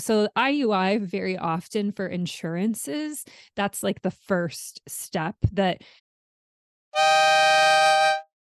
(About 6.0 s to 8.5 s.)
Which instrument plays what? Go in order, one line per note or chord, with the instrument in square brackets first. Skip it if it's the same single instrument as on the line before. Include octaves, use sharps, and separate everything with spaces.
[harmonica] D#5 G5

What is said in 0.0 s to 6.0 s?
So, IUI, very often for insurances, that's like the first step that